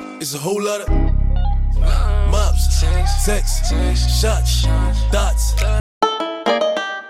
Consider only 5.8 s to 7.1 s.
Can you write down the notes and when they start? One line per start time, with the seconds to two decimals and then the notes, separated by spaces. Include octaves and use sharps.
6.02 A4
6.20 E4
6.46 A#3 G#4 D5
6.61 D#5
6.77 G4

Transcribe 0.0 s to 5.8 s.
it's a whole lot of mops, sex, shots, dots,